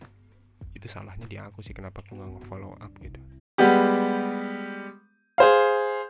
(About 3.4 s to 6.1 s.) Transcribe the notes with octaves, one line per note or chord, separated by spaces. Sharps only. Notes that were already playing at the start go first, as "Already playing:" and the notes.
G3 G#3 B3 G4
G#4 C5 F5